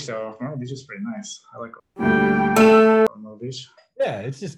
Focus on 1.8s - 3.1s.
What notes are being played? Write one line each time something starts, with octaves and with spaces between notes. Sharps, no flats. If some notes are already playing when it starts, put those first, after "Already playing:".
D2 A#2 G3 G5
A3 A4 E6 E7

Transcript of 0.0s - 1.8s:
though. Myrtle Beach is pretty nice. I like